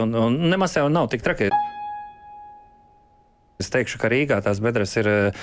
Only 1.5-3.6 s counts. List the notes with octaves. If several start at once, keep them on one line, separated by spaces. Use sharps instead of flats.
G#5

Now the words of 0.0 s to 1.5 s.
Un, un nemaz jau nav tik traki.